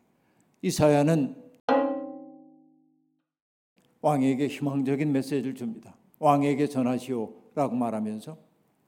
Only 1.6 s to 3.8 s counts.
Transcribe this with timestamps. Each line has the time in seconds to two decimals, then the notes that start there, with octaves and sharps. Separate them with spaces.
1.69 D#3 C4 C#4